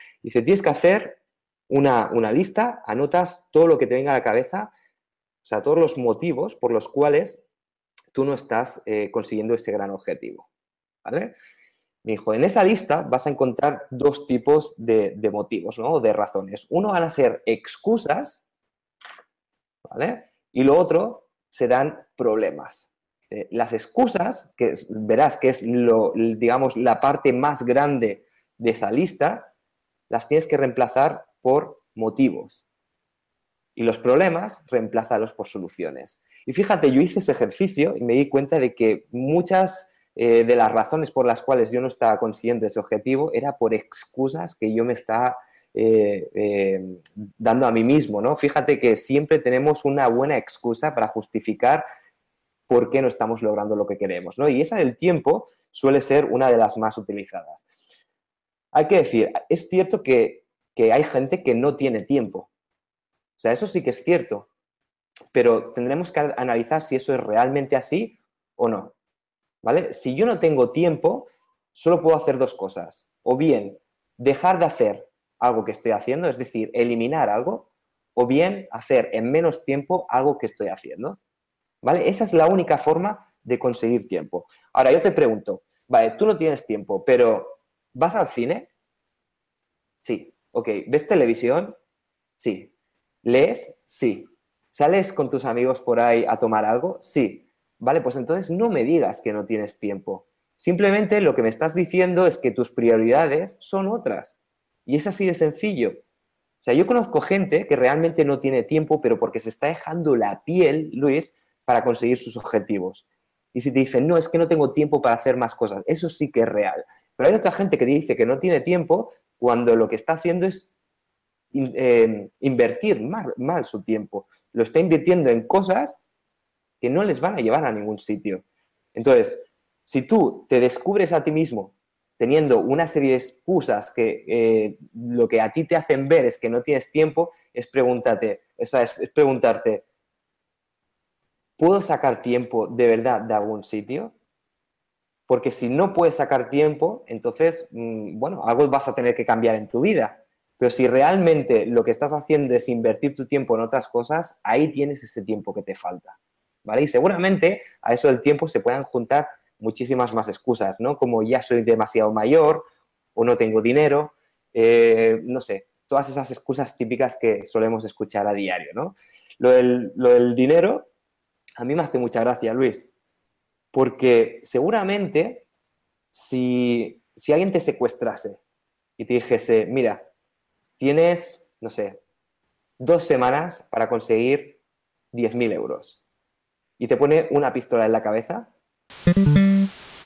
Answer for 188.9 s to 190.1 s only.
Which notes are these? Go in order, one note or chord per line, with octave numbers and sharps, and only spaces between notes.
F3
G3
D3
G3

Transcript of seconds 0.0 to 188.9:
Dice, tienes que hacer una, lista, anotas todo lo que te venga a la cabeza, o sea, todos los motivos por los cuales tú no estás eh, consiguiendo ese gran objetivo. ¿Vale? Me dijo, en esa lista vas a encontrar dos tipos de, de motivos, ¿no? De razones. Uno van a ser excusas, ¿vale? Y lo otro serán problemas. Las excusas, que verás que es lo, digamos, la parte más grande de esa lista, las tienes que reemplazar por motivos. Y los problemas, reemplázalos por soluciones. Y fíjate, yo hice ese ejercicio y me di cuenta de que muchas eh, de las razones por las cuales yo no estaba consiguiendo ese objetivo era por excusas que yo me estaba eh, eh, dando a mí mismo, ¿no? Fíjate que siempre tenemos una buena excusa para justificar por qué no estamos logrando lo que queremos, ¿no? Y esa del tiempo suele ser una de las más utilizadas. Hay que decir, es cierto que, que hay gente que no tiene tiempo. O sea, eso sí que es cierto. Pero tendremos que analizar si eso es realmente así o no. ¿Vale? Si yo no tengo tiempo, solo puedo hacer dos cosas. O bien dejar de hacer algo que estoy haciendo, es decir, eliminar algo, o bien hacer en menos tiempo algo que estoy haciendo. ¿Vale? Esa es la única forma de conseguir tiempo. Ahora, yo te pregunto, vale, tú no tienes tiempo, pero ¿vas al cine? Sí. Ok. ¿Ves televisión? Sí. ¿Lees? Sí. ¿Sales con tus amigos por ahí a tomar algo? Sí. Vale, pues entonces no me digas que no tienes tiempo. Simplemente lo que me estás diciendo es que tus prioridades son otras. Y es así de sencillo. O sea, yo conozco gente que realmente no tiene tiempo, pero porque se está dejando la piel, Luis, para conseguir sus objetivos. Y si te dicen, no, es que no tengo tiempo para hacer más cosas, eso sí que es real. Pero hay otra gente que dice que no tiene tiempo cuando lo que está haciendo es eh, invertir mal, su tiempo. Lo está invirtiendo en cosas que no les van a llevar a ningún sitio. Entonces, si tú te descubres a ti mismo teniendo una serie de excusas que eh, lo que a ti te hacen ver es que no tienes tiempo, es preguntarte, es, es preguntarte, ¿puedo sacar tiempo de verdad de algún sitio? Porque si no puedes sacar tiempo, entonces, mm, bueno, algo vas a tener que cambiar en tu vida. Pero si realmente lo que estás haciendo es invertir tu tiempo en otras cosas, ahí tienes ese tiempo que te falta. ¿Vale? Y seguramente a eso del tiempo se puedan juntar muchísimas más excusas, ¿no? Como ya soy demasiado mayor o no tengo dinero, eh, no sé, todas esas excusas típicas que solemos escuchar a diario, ¿no? Lo del, dinero, a mí me hace mucha gracia, Luis, porque seguramente si, alguien te secuestrase y te dijese, mira, tienes, no sé, dos semanas para conseguir 10.000 euros y te pone una pistola en la cabeza,